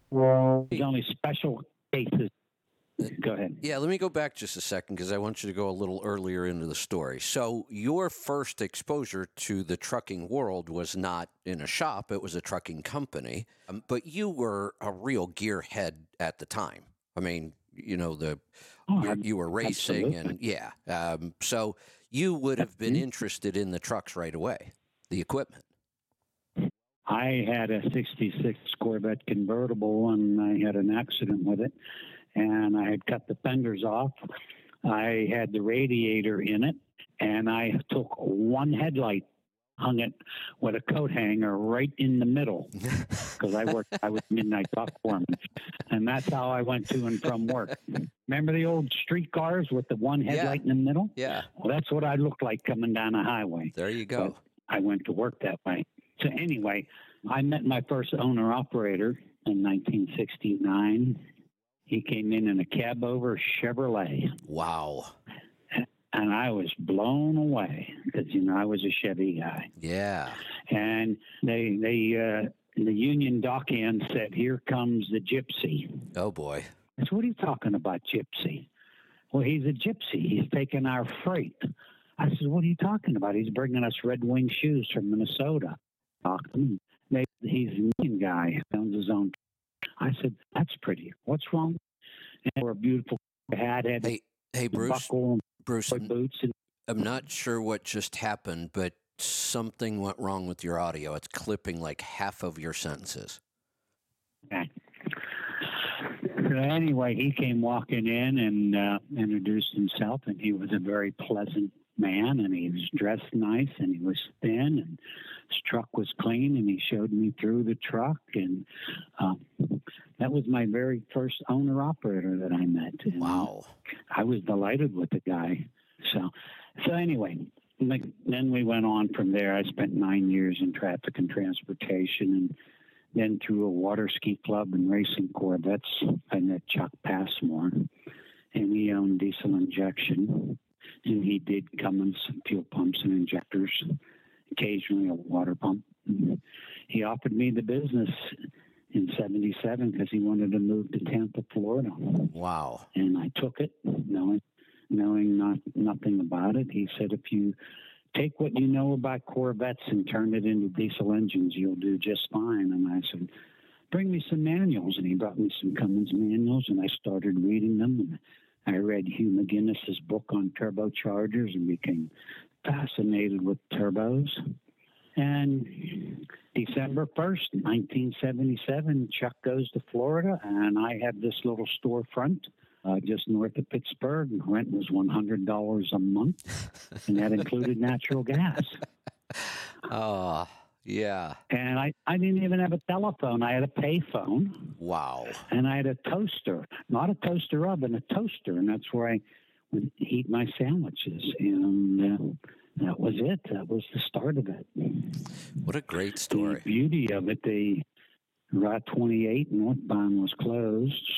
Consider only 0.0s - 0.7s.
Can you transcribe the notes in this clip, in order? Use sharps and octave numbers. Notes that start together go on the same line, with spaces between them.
C3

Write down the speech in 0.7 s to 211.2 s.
was only special cases. Go ahead. Yeah, let me go back just a second because I want you to go a little earlier into the story. So, your first exposure to the trucking world was not in a shop; it was a trucking company. Um, but you were a real gearhead at the time. I mean, you know the oh, you were racing absolutely. and yeah um, so you would have been interested in the trucks right away the equipment i had a 66 corvette convertible and i had an accident with it and i had cut the fenders off i had the radiator in it and i took one headlight hung it with a coat hanger right in the middle because I worked. I was midnight dock foreman, and that's how I went to and from work. Remember the old street cars with the one headlight yeah. in the middle? Yeah. Well, that's what I looked like coming down a highway. There you go. But I went to work that way. So anyway, I met my first owner operator in 1969. He came in in a cab over Chevrolet. Wow and I was blown away because you know I was a Chevy guy. Yeah. And they they uh, the Union Dockhand said, "Here comes the gypsy." Oh boy. I said, "What are you talking about, gypsy?" Well, he's a gypsy. He's taking our freight. I said, "What are you talking about? He's bringing us Red Wing shoes from Minnesota." They, he's a Union guy, owns his own. I said, "That's pretty. What's wrong?" And we're a beautiful hat. Had hey, hey, Bruce. Buckle, Bruce, boots and I'm not sure what just happened, but something went wrong with your audio. It's clipping like half of your sentences. Okay. So anyway, he came walking in and uh, introduced himself, and he was a very pleasant man, and he was dressed nice, and he was thin, and his truck was clean, and he showed me through the truck, and uh, that was my very first owner operator that I met. And Wow. I was delighted with the guy. So, so anyway, like, then we went on from there. I spent nine years in traffic and transportation, and then through a water ski club and racing Corvettes. I met Chuck Passmore, and he owned diesel injection, and he did Cummins fuel pumps and injectors, occasionally a water pump. He offered me the business in 77 because he wanted to move to Tampa, Florida. Wow. And I took it, knowing knowing not nothing about it. He said, if you take what you know about Corvettes and turn it into diesel engines, you'll do just fine. And I said, bring me some manuals. And he brought me some Cummins manuals, and I started reading them. And I read Hugh MacInnes's book on turbochargers and became fascinated with turbos. And December 1st, 1977, Chuck goes to Florida, and I have this little storefront uh, just north of Pittsburgh. And rent was $100 a month, and that included natural gas. Oh, yeah. And I, I didn't even have a telephone. I had a payphone. Wow. And I had a toaster, not a toaster oven, a toaster. And that's where I would heat my sandwiches. And uh, that was it. That was the start of it. What a great story. The beauty of it, the Route 28 northbound was closed.